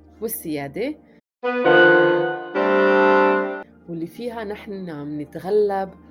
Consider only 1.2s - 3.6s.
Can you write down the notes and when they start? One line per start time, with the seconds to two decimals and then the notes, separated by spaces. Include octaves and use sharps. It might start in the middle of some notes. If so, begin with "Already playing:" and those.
1.44 B3
1.65 D3 D#3 F3 B4 F#5
2.56 G3 A3 C4 D4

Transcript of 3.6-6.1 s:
واللي فيها نحن عم نتغلب